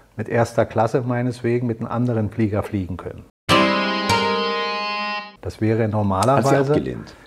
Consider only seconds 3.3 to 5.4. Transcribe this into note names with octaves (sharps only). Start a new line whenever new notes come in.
G3 G#3 C4 E4 D5
A#4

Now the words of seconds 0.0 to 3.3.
mit erster Klasse meineswegen mit einem anderen Flieger fliegen können.